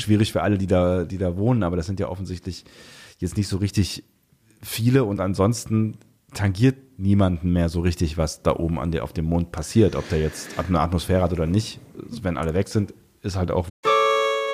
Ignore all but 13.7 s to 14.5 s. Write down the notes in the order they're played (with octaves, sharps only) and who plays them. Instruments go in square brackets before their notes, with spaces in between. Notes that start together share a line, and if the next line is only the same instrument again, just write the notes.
[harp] A4 D6 [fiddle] C#5